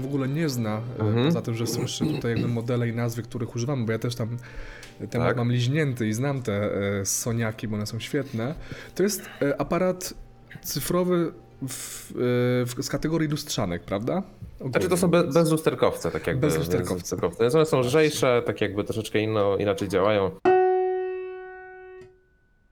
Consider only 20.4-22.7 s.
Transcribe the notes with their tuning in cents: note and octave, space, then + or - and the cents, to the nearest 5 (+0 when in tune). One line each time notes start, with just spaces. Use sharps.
F#4 +5